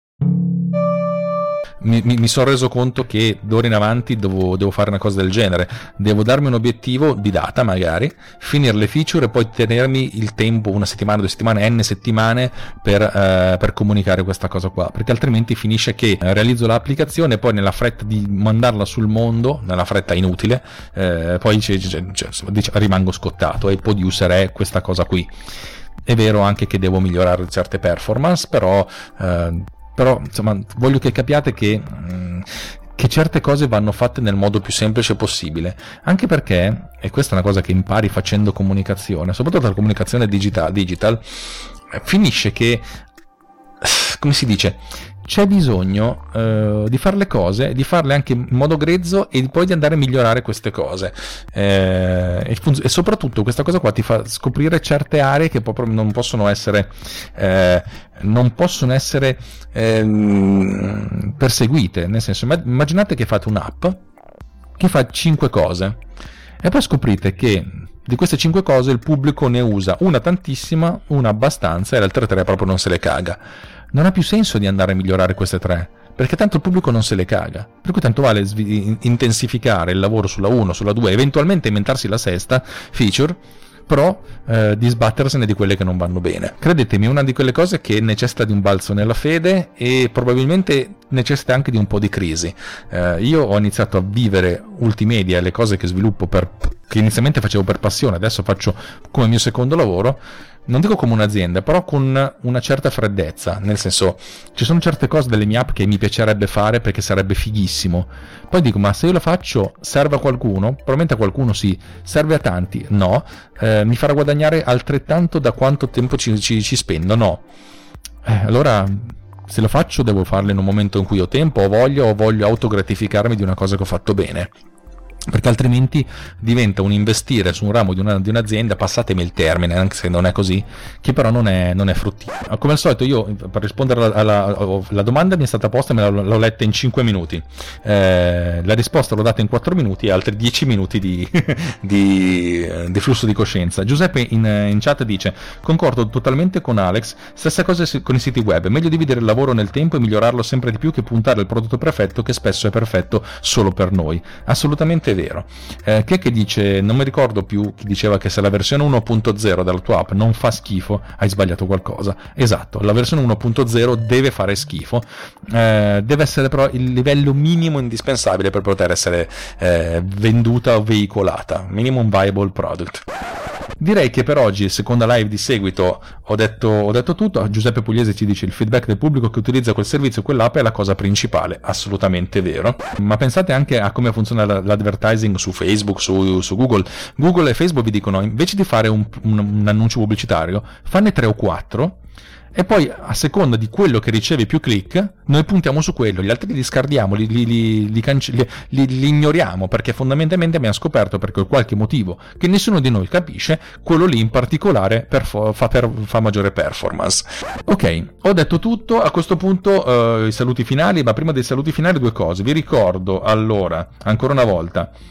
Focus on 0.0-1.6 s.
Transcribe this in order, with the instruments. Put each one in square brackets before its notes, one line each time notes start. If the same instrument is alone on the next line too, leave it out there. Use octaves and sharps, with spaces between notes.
[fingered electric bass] C#3 F3
[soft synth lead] D5